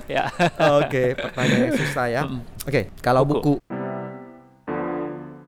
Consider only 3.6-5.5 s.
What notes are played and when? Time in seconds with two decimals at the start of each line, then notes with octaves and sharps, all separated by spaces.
3.70 C3 G3 B3 E4
4.67 D2 D3 F3 B3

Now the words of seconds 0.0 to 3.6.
ya. Oke, pertanyaan yang susah ya. Oke, kalau buku.